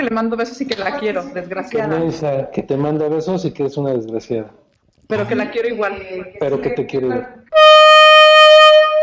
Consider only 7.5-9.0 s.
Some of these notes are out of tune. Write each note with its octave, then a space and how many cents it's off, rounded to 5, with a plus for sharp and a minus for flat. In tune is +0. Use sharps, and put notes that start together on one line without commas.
D#5 -15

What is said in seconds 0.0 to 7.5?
que le mando besos y que la quiero, desgraciada. que te manda besos y que es una desgraciada. Pero que la quiero igual. Eh, Pero que te quiere ver.